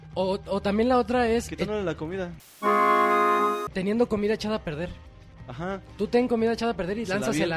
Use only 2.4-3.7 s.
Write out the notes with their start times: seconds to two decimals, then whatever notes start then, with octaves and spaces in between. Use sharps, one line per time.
2.62 G#3 C4 F4 G#4 C#6
3.10 D#6